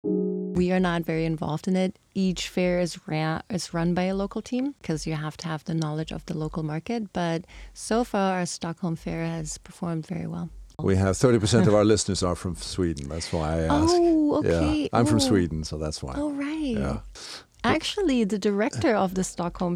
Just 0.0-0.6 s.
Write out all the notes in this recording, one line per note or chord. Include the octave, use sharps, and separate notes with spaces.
F#3 D#4 G#4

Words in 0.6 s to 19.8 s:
we are not very involved in it. Each fair is, ra- is run by a local team because you have to have the knowledge of the local market. But so far, our Stockholm fair has performed very well. We have 30% of our listeners are from Sweden. That's why I ask. Oh, okay. Yeah. I'm from Oh. Sweden, so that's why. Oh, right. Yeah. Actually, the director of the Stockholm